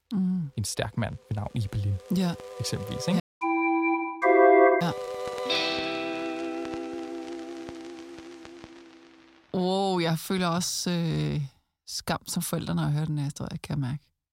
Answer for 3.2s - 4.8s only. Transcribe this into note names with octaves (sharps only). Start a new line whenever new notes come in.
E4 G5
E4 F#4 G4 C5 E5 F5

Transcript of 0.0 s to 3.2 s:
Mm. En stærk mand ved navn Ibelin, Ja, eksempelvis. Ikke?